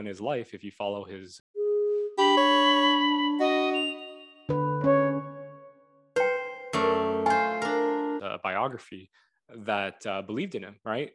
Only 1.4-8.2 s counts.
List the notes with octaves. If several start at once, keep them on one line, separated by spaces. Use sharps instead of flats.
G#4
D4 G4 B5
C#5
F#4 D#5
F7
D3 B4
C#4 C#5
B4 C5 G5
F#2 A3 D5
F4 C5 G#5
D4 A#4